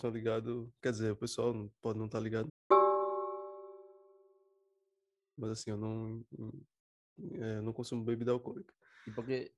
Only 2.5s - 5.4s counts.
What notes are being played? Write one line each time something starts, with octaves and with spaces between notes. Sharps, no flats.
F#4 G4 D5 G#5 E6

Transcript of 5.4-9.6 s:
mas assim, eu não, é, não consumo bebida alcoólica. E porque,